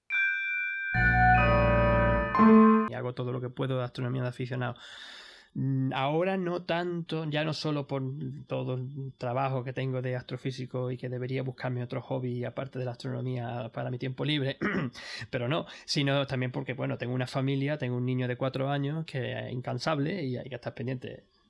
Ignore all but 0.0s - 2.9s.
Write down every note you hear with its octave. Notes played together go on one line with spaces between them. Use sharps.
F#6 G6 D7
A#1 F#5 A6
A2 G3 A3 D#6 D#7
A3 C6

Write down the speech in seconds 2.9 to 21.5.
y hago todo lo que puedo de astronomía de aficionado. Mm, ahora no tanto, ya no solo por todo el trabajo que tengo de astrofísico y que debería buscarme otro hobby aparte de la astronomía para mi tiempo libre, pero no, sino también porque, bueno, tengo una familia, tengo un niño de cuatro años que es incansable y hay que estar pendiente